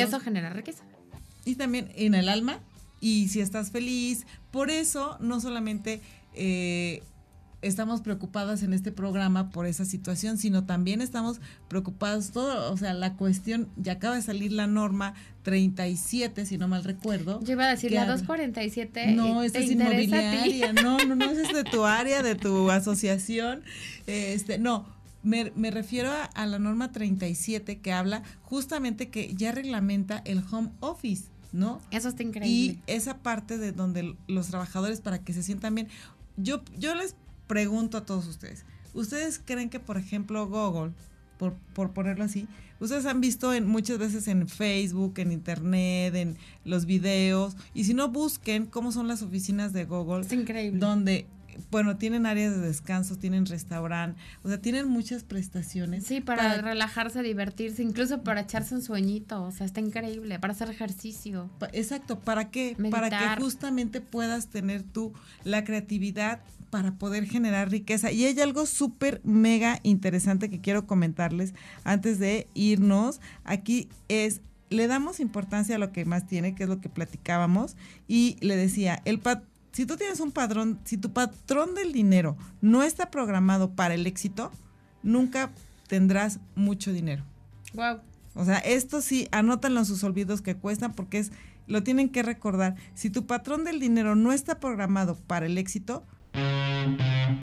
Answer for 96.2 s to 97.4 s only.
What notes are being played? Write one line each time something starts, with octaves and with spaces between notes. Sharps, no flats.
C#3
C3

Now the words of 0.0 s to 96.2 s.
Y eso genera riqueza. Y también en el alma, y si estás feliz, por eso no solamente... Eh, estamos preocupadas en este programa por esa situación, sino también estamos preocupados todo, o sea, la cuestión, ya acaba de salir la norma 37, si no mal recuerdo. Yo iba a decir la 247. No, esa es inmobiliaria, no, no, no, esa es de tu área, de tu asociación. Este, no, me, me, refiero a, a, la norma 37 que habla justamente que ya reglamenta el home office, ¿no? Eso está increíble. Y esa parte de donde los trabajadores para que se sientan bien. Yo, yo les pregunto a todos ustedes, ¿ustedes creen que, por ejemplo, Google, por, por ponerlo así, ustedes han visto en, muchas veces en Facebook, en Internet, en los videos, y si no busquen cómo son las oficinas de Google, es increíble. donde bueno, tienen áreas de descanso, tienen restaurante, o sea, tienen muchas prestaciones. Sí, para, relajarse, divertirse, incluso para echarse un sueñito, o sea, está increíble, para hacer ejercicio. exacto, ¿para qué? Para que justamente puedas tener tú la creatividad para poder generar riqueza. Y hay algo súper mega interesante que quiero comentarles antes de irnos. Aquí es le damos importancia a lo que más tiene, que es lo que platicábamos, y le decía, el pat si tú tienes un padrón, si tu patrón del dinero no está programado para el éxito, nunca tendrás mucho dinero. Wow. O sea, esto sí, anótanlo en sus olvidos que cuestan porque es, lo tienen que recordar. Si tu patrón del dinero no está programado para el éxito,